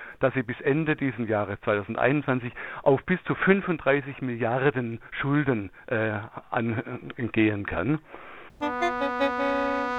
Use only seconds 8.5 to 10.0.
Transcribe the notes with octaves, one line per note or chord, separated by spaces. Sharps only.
B3 D4
F4
C#4
C#4
C#4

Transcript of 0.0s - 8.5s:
dass sie bis Ende dieses Jahres 2021 auf bis zu 35 Milliarden Schulden äh, angehen kann.